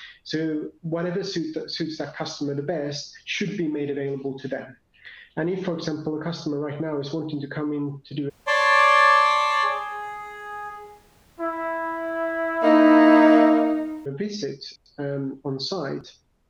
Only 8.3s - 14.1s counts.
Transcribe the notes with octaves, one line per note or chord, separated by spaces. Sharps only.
C#5 D5 A5 C6 D6
G#4
E4
A#3 D#4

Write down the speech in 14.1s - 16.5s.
a visit um, on site,